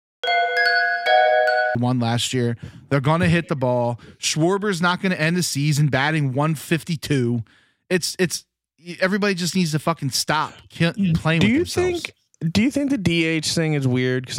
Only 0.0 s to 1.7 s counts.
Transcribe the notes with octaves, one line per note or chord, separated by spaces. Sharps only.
B4 F5
G#6
F#6
B4 D#5 F#5 G#6
F#6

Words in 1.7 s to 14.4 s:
won last year. They're going to hit the ball. Schwarber's not going to end the season batting 152. It's it's everybody just needs to fucking stop playing Do with you themselves. think? Do you think the DH thing is weird? Because